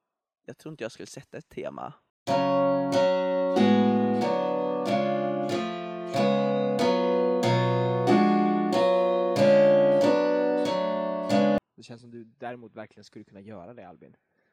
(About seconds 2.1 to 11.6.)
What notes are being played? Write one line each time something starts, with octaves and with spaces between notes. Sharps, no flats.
C#3 F#3 C#4
F#3 C#4 F#4
A2 G#3 B3 F#4
D3 F#3 B3 D4
C#3 G#3 D4 F4
F3 A3 F4
C#3 G#3 B3
F#3 B3 F4
B2 F#3 B3 F4
F3 G#3 D4 F#4
F#3 B3 F4
D3 G#3 C#4 F4
F#3 B3 D4 F#4
F#3 A3 D4
C#3 G#3 B3 D4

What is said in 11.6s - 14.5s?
Det känns som du däremot verkligen skulle kunna göra det Albin.